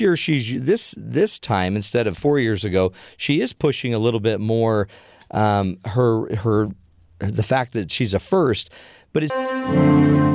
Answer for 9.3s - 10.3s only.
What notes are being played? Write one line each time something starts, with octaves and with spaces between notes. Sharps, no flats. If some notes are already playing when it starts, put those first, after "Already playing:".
Already playing: C4
F#2 D3 F3 A3 C4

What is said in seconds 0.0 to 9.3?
year she's this this time instead of four years ago she is pushing a little bit more um, her her the fact that she's a first. But it